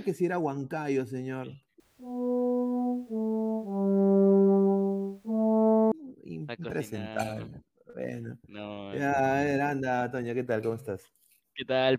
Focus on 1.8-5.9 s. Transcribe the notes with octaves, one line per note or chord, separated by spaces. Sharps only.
B3
A3
G3
A3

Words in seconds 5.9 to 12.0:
Impresentable. Bueno. No, Ya, a ver, anda, Toño, ¿qué tal? ¿Cómo estás? ¿Qué tal,